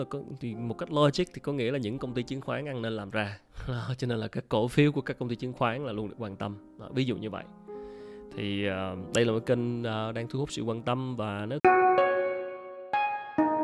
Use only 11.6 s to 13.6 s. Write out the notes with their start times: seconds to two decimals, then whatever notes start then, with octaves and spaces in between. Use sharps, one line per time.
11.65 F#4
11.98 C#5
12.93 G#5
13.38 D#4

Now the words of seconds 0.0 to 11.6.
có, thì một cách logic thì có nghĩa là những công ty chứng khoán ăn nên làm ra. Cho nên là các cổ phiếu của các công ty chứng khoán là luôn được quan tâm. Đó, ví dụ như vậy. Thì uh, đây là một kênh uh, đang thu hút sự quan tâm và nếu